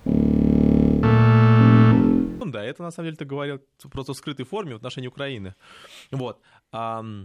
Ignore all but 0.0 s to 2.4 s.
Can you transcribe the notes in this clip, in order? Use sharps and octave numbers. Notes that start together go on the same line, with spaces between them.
D1
A#2 A3
F1
F1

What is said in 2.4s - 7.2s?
Он до этого, на самом деле, так говорил просто в скрытой форме в отношении Украины. Вот.